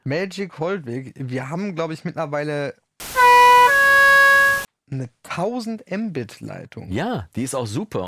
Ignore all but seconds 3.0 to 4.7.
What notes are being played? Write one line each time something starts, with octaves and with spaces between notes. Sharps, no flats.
B4
C#5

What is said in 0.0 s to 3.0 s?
Magic Holtwig, wir haben, glaube ich, mittlerweile